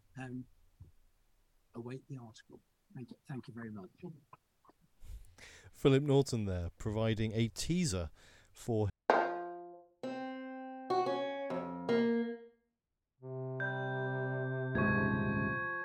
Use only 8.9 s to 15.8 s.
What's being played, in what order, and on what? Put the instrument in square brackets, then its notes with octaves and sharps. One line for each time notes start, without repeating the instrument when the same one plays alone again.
[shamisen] F3
[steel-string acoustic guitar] C4
F#4
C#4
F2
A#3
[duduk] C3
[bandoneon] G3 [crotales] G6
[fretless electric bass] D#1 C#2 G#2 [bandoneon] F3 [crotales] C#6 G#6